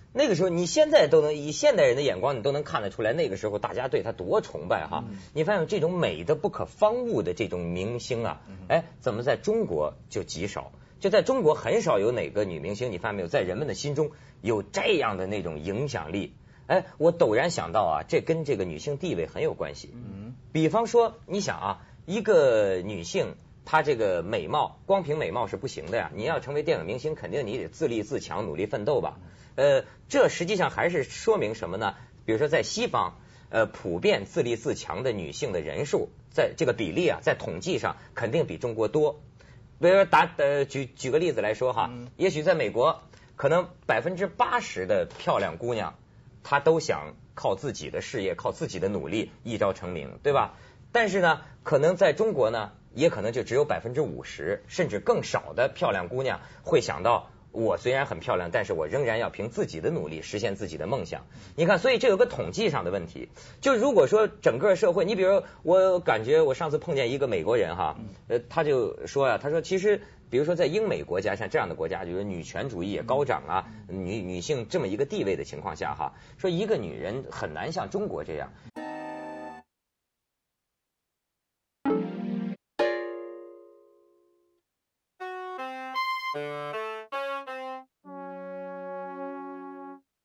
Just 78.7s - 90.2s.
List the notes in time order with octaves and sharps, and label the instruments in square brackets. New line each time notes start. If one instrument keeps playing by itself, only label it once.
[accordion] D#2 B3 A5 [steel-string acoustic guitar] C4 D#4
[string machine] F3 G3 A#3 [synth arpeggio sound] C#4 D#4 A4
[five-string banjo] F4 G#4 A#4 C#5 D5
[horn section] F#4
C4
C6
D3
A3
C#4
C4
F#3 C#4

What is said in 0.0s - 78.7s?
那个时候，你现在都能以现代人的眼光，你都能看得出来，那个时候大家对他多崇拜哈。你发现这种美的不可方物的这种明星啊，哎，怎么在中国就极少？就在中国很少有哪个女明星，你发现没有，在人们的心中有这样的那种影响力？哎，我陡然想到啊，这跟这个女性地位很有关系。嗯，比方说，你想啊，一个女性。她这个美貌，光凭美貌是不行的呀！你要成为电影明星，肯定你得自立自强，努力奋斗吧。呃，这实际上还是说明什么呢？比如说在西方，呃，普遍自立自强的女性的人数，在这个比例啊，在统计上肯定比中国多。比如说打呃，举举个例子来说哈，也许在美国，可能百分之八十的漂亮姑娘，她都想靠自己的事业，靠自己的努力一朝成名，对吧？但是呢，可能在中国呢。也可能就只有百分之五十甚至更少的漂亮姑娘会想到我虽然很漂亮，但是我仍然要凭自己的努力实现自己的梦想。你看，所以这有个统计上的问题。就如果说整个社会，你比如我感觉我上次碰见一个美国人哈，呃，他就说呀，他说其实比如说在英美国家像这样的国家，就是女权主义也高涨啊，女女性这么一个地位的情况下哈，说一个女人很难像中国这样，